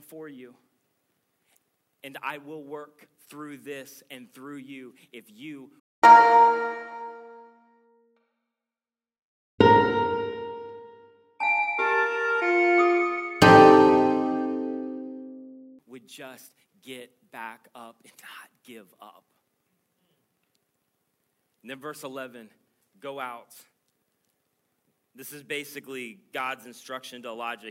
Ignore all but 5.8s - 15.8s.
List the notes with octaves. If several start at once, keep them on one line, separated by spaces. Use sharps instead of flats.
A#3 A#4
A#4
F5 G#5 A5 D7
G4 A#4 A5
F4 C#7
G#4 D#6
C4 D#4 G4 A4